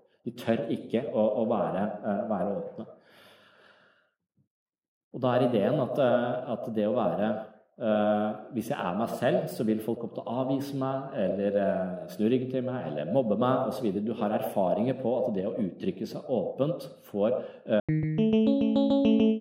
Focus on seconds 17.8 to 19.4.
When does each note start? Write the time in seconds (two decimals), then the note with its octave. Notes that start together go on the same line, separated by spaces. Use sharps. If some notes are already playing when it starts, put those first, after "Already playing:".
17.89 D#3
18.03 D#3
18.18 A3
18.33 A3
18.47 C#4
18.61 A3
18.76 C#4
18.90 C#4
19.05 A3
19.20 A3